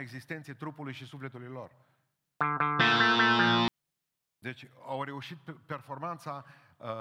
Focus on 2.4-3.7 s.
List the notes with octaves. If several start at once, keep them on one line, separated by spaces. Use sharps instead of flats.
D3
D3
A#2 A3
A3
A3
F3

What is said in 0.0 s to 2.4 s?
existenței trupului și sufletului lor.